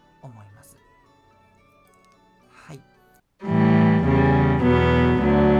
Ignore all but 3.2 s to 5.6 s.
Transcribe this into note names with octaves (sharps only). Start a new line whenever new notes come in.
A2 E3 G3
E2 C#3 G3
E2 B2 F#3 B3
D2 D3 F#3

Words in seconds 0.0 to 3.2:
思います。はい。